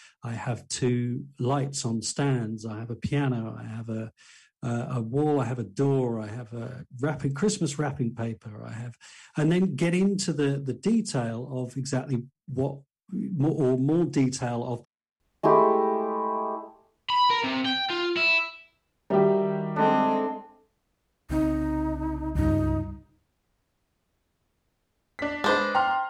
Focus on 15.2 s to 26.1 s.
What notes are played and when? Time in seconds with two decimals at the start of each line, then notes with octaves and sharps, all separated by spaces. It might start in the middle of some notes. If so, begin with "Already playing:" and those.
15.43 G#3 A3 E4 G4
17.10 B5
17.30 A#4
17.44 C3
17.65 G5
17.90 F4
18.17 E4
19.10 D#3 G3 F#4 G4 A#4 E5
19.76 G#3 C4 D4 A4
21.30 C2 C#3 C4 D#4
22.35 C#2 G2 D#4
25.19 D4 B6
25.44 G#3 D4 B4 C5
25.75 G5 A#5 C6 F6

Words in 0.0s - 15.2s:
I have two lights on stands. I have a piano. I have a, uh, a wall, I have a door, I have a wrapping Christmas wrapping paper, I have, and then get into the the detail of exactly what more or more detail of